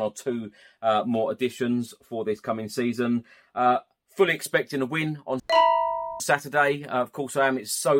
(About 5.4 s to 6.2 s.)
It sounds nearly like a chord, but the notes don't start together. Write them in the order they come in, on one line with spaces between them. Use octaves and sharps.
E5 B5 A#5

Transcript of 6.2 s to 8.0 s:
Saturday. Uh, of course, I am. It's so